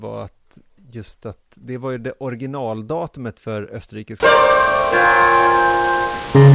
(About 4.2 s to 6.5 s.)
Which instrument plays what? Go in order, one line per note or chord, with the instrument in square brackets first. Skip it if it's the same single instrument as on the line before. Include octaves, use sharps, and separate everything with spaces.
[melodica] A3 G5 [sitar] A#4 C5 D5
[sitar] A#2 [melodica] F4 C#5 G5
[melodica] C5
[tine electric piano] C#3 [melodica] D5 A#5 C6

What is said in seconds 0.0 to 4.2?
var att just att det var ju det originaldatumet för Österrikes